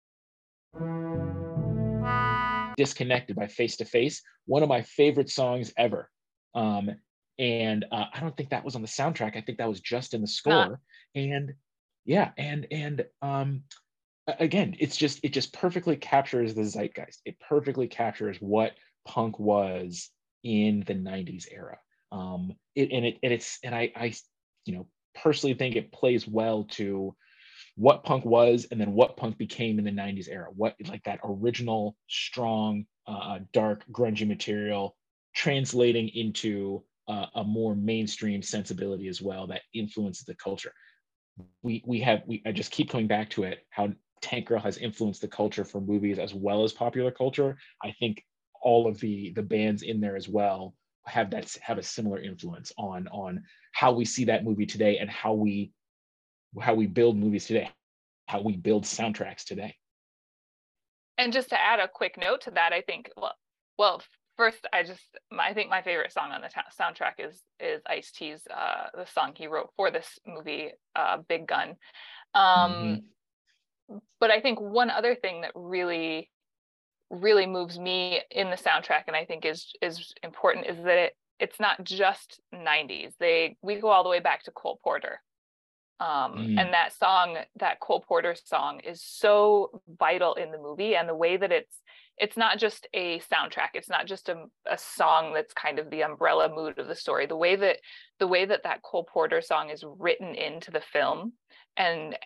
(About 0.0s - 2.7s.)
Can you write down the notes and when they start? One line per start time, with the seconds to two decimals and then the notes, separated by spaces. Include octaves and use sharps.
0.76 E3
1.14 F#2 C#3
1.56 A1 A#2 D#3 A3
2.04 B3